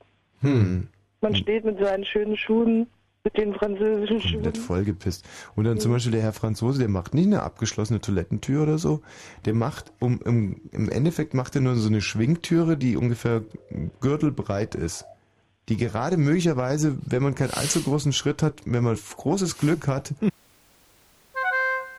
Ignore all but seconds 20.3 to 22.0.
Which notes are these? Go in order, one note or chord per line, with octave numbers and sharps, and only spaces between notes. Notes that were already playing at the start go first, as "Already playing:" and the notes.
C5
F#5
C5